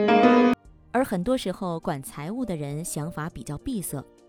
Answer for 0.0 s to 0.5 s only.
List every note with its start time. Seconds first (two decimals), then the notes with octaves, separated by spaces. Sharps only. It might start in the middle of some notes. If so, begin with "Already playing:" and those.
Already playing: G#3
0.08 A#3
0.23 B3